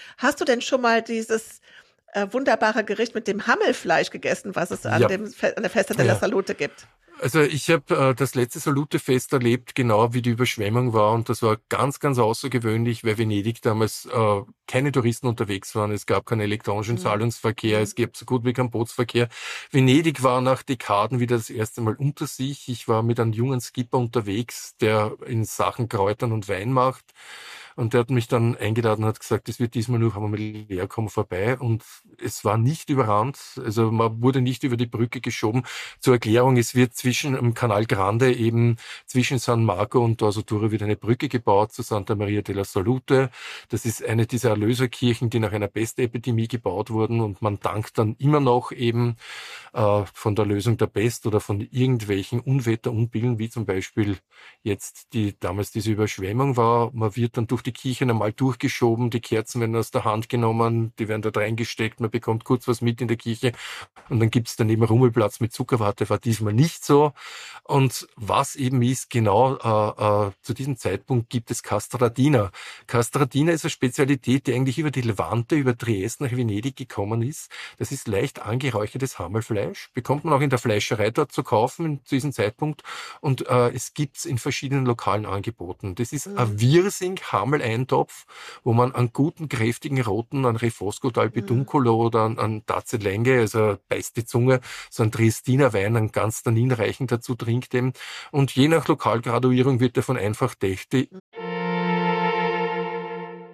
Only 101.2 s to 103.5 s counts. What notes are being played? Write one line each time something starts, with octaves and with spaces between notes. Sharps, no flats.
F3 F4 A4 A#4